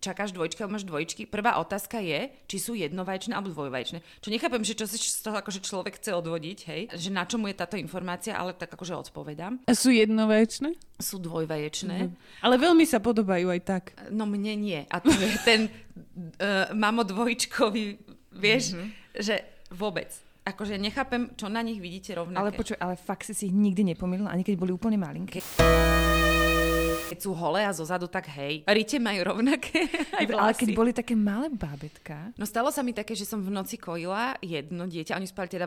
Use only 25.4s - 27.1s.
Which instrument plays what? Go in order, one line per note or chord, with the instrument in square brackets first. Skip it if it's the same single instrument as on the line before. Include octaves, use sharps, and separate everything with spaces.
[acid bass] A#1 [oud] E3 [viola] D#5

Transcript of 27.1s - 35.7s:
Keď sú holé a zozadu, tak hej. Rite majú rovnaké aj vlasy. Ale keď boli také malé bábetka. No stalo sa mi také, že som v noci kojila jedno dieťa, oni spali teda